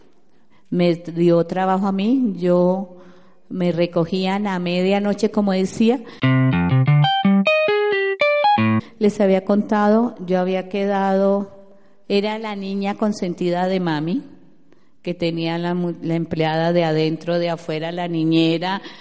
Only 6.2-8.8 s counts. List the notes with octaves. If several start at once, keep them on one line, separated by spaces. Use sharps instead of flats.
C3
F2
C3
D3
G5
G3
D#5
G#4
G4
D5
G#5
A2